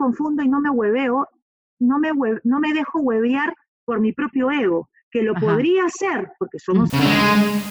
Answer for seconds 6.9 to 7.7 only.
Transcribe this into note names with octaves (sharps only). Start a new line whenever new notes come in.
C#3
D3
G#3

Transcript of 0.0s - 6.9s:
confundo y no me hueveo no me, no me dejo huevear por mi propio ego, que lo podría hacer porque somos